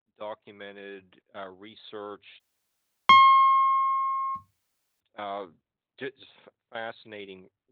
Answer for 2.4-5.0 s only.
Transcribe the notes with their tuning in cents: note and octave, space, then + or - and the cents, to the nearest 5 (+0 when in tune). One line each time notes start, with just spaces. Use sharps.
C6 +45